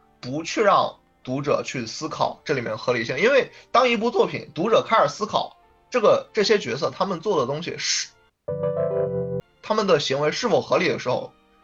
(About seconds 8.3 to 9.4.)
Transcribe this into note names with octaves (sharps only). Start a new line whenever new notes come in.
G2 D3 F3 B4 D5
B4 D5
C5 E5
G4 B4
E2 C3 F3